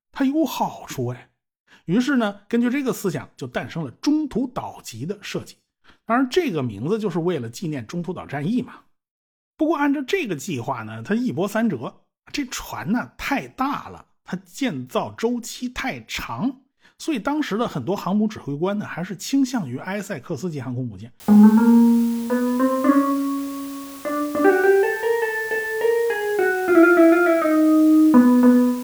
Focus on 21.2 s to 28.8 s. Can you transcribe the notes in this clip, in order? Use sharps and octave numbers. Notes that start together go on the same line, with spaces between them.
G#3
A3
A#3
B3
C4
D4
C#4
D4
D4
G4
F#4
G4
A4
A#4
A4
A4
A#4
G#4
F#4
F4
E4
F4
E4
F4
E4
D#4
B3
B3